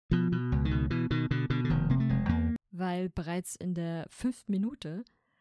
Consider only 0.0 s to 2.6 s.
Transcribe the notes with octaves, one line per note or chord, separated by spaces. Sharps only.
B2 F3
B2
C#2
D#3
B2
B2 E3
B2 D#3
B2 D3
B2 D3
D3
F1 D#3
C3 A#3
A3
F1 G#3
E2 A#3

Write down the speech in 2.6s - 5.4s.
weil bereits in der fünften Minute